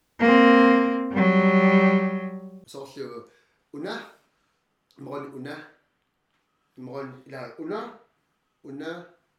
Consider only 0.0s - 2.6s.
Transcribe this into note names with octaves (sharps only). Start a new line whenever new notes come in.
A#3 C4
F#3 G3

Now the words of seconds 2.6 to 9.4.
Sorlu una mon una mon ila una una